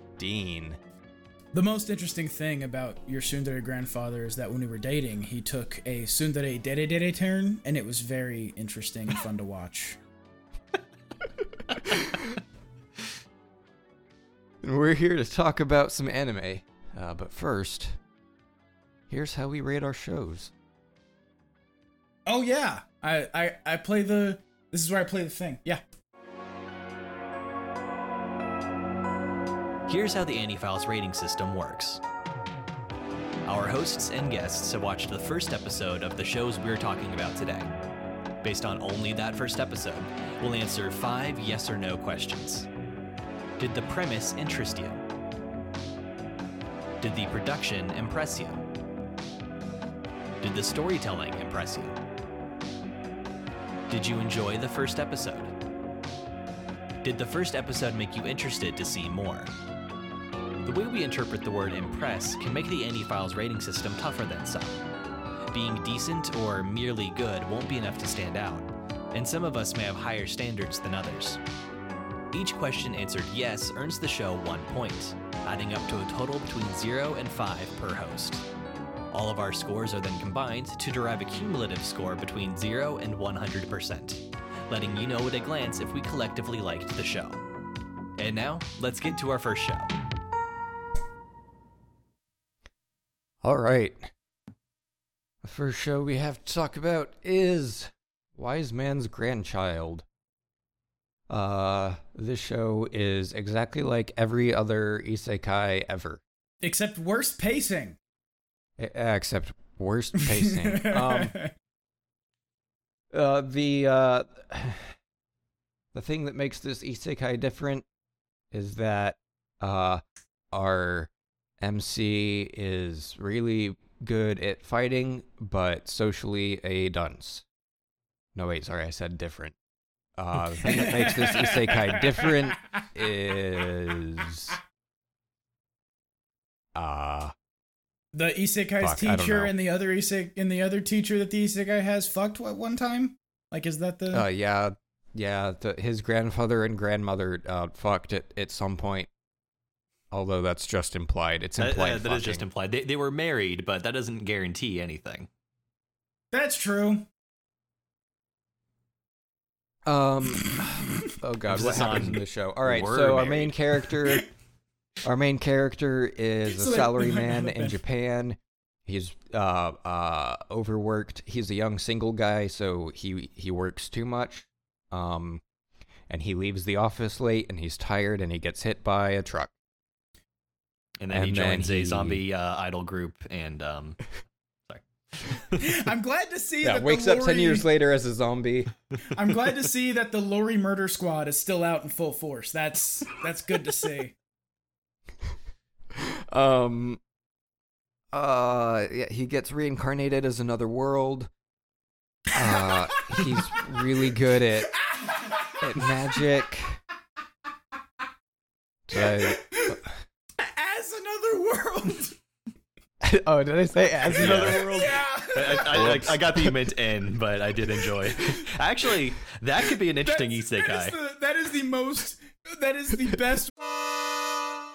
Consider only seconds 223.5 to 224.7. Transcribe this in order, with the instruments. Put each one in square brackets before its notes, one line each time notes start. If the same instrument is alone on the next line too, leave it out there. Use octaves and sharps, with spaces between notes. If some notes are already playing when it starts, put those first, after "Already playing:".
[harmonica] D4 B4 D#5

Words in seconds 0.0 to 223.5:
Dean. The most interesting thing about your tsundere grandfather is that when we were dating, he took a tsundere dere dere turn, and it was very interesting and fun to watch. And we're here to talk about some anime. Uh, but first, here's how we rate our shows. Oh yeah, I I I play the. This is where I play the thing. Yeah. Here's how the Annie Files rating system works. Our hosts and guests have watched the first episode of the shows we're talking about today. Based on only that first episode, we'll answer five yes or no questions. Did the premise interest you? Did the production impress you? Did the storytelling impress you? Did you enjoy the first episode? Did the first episode make you interested to see more? The way we interpret the word impress can make the Annie Files rating system tougher than some. Being decent or merely good won't be enough to stand out, and some of us may have higher standards than others. Each question answered yes earns the show one point, adding up to a total between 0 and 5 per host. All of our scores are then combined to derive a cumulative score between 0 and 100%, letting you know at a glance if we collectively liked the show. And now, let's get to our first show. All right. The first show we have to talk about is Wise Man's Grandchild. Uh, this show is exactly like every other isekai ever, Except worse pacing. Except worst pacing. um, uh, the uh, the thing that makes this isekai different is that uh, our MC is really good at fighting, but socially a dunce. No, wait, sorry, I said different. Uh, the thing that makes this isekai different is uh The isekai's Fuck, teacher and the other isek and the other teacher that the isekai has fucked at one time. Like, is that the? uh yeah yeah the, his grandfather and grandmother uh fucked at at some point. Although that's just implied. It's That- implied. uh, that is just implied. They, they were married, but that doesn't guarantee anything. That's true. Um. Oh God, what Emphasis happens in the show? All right, were so our main character, our main character is a they- salary man in Japan. He's uh uh overworked. He's a young single guy, so he he works too much. Um, and he leaves the office late, and he's tired, and he gets hit by a truck. And then he And then joins he- a zombie uh, idol group, and um, sorry. I'm glad to see Yeah, that wakes the up ten years later as a zombie. I'm glad to see that the Lori Murder Squad is still out in full force. That's that's good to see. Um. Uh, yeah, he gets reincarnated as another world. Uh, he's really good at at magic. Did As another world. I- oh, did I say as another Yeah. world? Yeah. I, I, I, I got the you meant N, but I did enjoy. Actually, that could be an interesting That's- isekai. that, is the, that is the most. That is the best